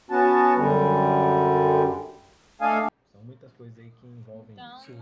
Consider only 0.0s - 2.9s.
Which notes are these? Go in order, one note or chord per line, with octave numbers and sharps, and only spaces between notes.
B3 C#4 F#4 A5
F#2 D3 G3
A3 D4 A4 D#5 F5 G#5